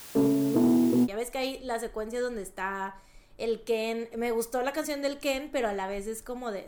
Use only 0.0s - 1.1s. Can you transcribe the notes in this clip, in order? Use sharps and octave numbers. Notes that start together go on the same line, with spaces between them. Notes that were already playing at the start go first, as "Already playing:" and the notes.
C#3 A3 C#4 A4
B2 B3 E4 A4
B2 B3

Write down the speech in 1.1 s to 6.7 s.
Ya ves que hay la secuencia donde está el Ken. Me gustó la canción del Ken, pero a la vez es como de.